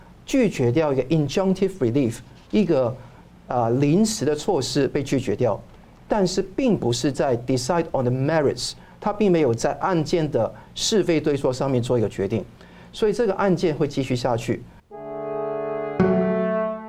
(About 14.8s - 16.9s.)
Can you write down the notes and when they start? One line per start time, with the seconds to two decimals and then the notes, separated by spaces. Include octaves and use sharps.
14.92 D3 A3 G#4
16.00 F#3 A3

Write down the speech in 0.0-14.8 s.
拒绝掉一个 injunctive relief 一个啊临时的措施被拒绝掉，但是并不是在 decide on the merits。他并没有在案件的是非对错上面做一个决定，所以这个案件会继续下去。